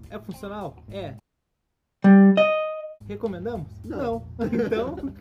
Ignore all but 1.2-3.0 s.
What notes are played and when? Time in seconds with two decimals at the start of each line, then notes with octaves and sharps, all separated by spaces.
2.04 G3
2.37 D#5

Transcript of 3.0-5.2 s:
Recomendamos? Não. Então,